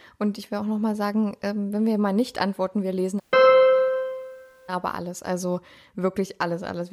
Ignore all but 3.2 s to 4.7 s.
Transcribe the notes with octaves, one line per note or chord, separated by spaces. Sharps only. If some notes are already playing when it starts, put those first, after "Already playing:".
C5 E6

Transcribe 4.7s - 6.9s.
aber alles. Also wirklich alles, alles.